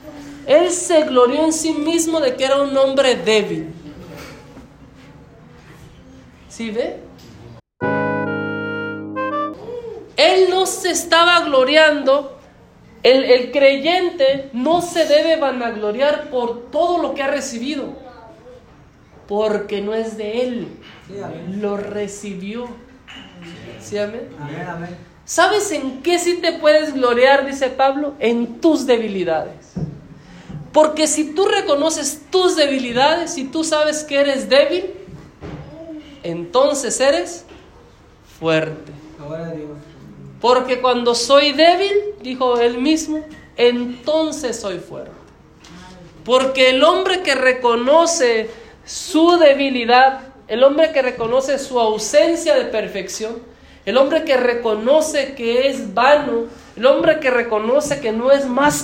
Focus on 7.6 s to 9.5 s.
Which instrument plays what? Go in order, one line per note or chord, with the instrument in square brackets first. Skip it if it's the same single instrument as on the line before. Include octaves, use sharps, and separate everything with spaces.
[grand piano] G#2 D#3 G#3 C#4 [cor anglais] B4
[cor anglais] A#4
C5
D5